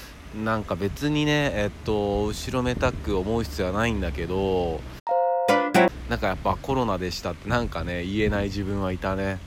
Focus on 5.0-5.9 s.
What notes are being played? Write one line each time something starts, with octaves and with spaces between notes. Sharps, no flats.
C5 F5 A#5
D4 F4 B4
F#3 C4 E4 F4 C#5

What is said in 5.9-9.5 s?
なんかやっぱコロナでしたってなんかね言えない自分はいたね。